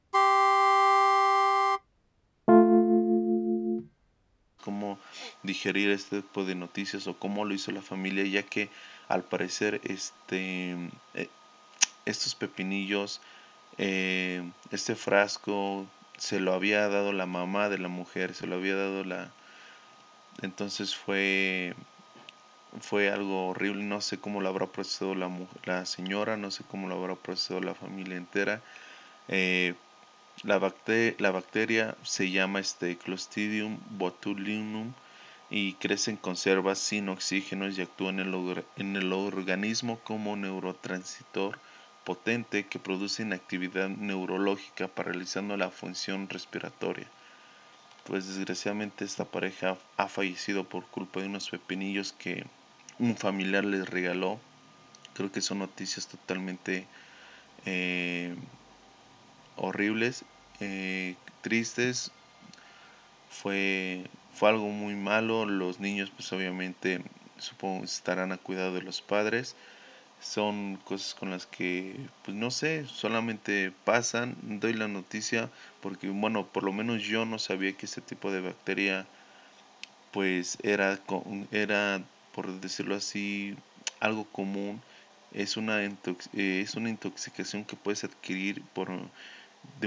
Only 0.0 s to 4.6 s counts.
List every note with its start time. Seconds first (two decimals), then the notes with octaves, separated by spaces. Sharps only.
0.14 G4 C6
2.48 A3 F4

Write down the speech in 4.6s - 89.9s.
cómo digerir este tipo de noticias o cómo lo hizo la familia, ya que al parecer este eh, estos pepinillos eh, este frasco se lo había dado la mamá de la mujer, se lo había dado la... Entonces fue, fue algo horrible, no sé cómo lo habrá procesado la, la señora, no sé cómo lo habrá procesado la familia entera. Eh, la, bacteria, la bacteria se llama este Clostridium botulinum y crece en conservas sin oxígenos y actúa en el, en el organismo como neurotransmitor potente que produce inactividad neurológica paralizando la función respiratoria. Pues desgraciadamente esta pareja ha fallecido por culpa de unos pepinillos que un familiar les regaló. Creo que son noticias totalmente eh, horribles, eh, tristes. Fue, fue algo muy malo. Los niños pues obviamente supongo estarán a cuidado de los padres son cosas con las que, pues no sé, solamente pasan, doy la noticia porque, bueno, por lo menos yo no sabía que este tipo de bacteria, pues era, era por decirlo así, algo común. Es una, eh, es una intoxicación que puedes adquirir por, de